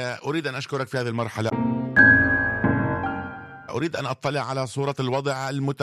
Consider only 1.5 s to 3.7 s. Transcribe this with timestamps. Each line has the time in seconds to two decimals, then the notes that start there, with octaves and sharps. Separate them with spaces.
1.51 C3 A#3
1.96 A1 F2 G6 G#6
2.64 F#1
3.03 G5 F6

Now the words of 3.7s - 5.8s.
أريد أن أطلع على صورة الوضع المت...